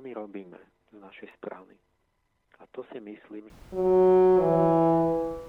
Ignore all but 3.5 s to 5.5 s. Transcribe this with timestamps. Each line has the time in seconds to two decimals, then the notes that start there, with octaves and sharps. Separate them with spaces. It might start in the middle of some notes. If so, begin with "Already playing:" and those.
3.74 F#3
4.40 E3